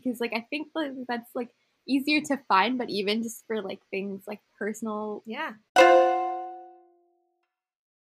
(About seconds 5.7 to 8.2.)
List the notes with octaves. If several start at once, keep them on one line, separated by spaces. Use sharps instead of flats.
F4 C5 F#5